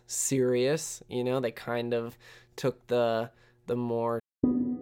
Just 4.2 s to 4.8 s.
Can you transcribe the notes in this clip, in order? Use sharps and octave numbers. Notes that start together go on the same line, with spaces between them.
B3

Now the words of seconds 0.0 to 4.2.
serious. You know, they kind of took the the more